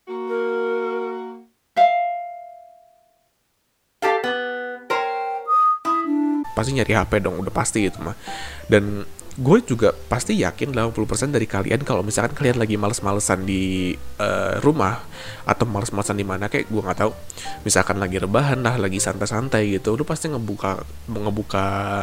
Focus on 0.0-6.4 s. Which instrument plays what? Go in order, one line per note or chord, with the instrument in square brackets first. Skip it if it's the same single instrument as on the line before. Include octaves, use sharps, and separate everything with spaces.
[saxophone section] A#3 F#4
[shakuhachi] A#4
[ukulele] E5 F5
[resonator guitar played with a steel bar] G4 A4 F5
B3
[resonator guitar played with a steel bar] A#4 C5 C#5 [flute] G5
[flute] D#6
[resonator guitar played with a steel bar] E4 [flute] D#6
[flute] D4